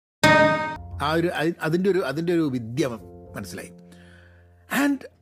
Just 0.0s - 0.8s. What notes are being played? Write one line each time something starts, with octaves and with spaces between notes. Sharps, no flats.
D#4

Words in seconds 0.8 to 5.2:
ആ ഒരു അതിന്റെ ഒരു അതിന്റെ ഒരു വിദ്യ മനസ്സിലായി. ആൻഡ്